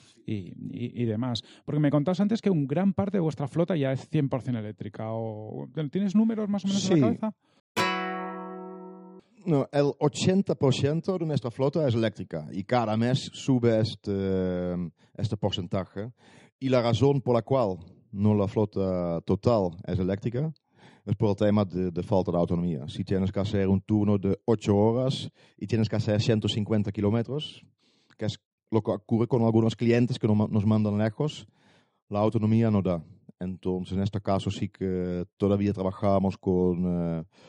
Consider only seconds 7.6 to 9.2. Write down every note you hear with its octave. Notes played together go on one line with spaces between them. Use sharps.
F#3 E4 F#4 B4